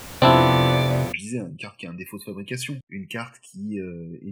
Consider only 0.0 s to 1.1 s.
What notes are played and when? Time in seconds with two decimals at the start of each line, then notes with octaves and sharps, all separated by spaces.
0.22 F2 C3 B3 C4 D4 E4 D5